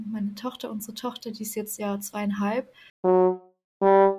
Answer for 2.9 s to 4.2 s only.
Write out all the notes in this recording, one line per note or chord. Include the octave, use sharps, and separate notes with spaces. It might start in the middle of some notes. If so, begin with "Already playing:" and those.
F#3
G3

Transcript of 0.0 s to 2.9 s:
meine Tochter, unsere Tochter, die ist jetzt ja zweieinhalb,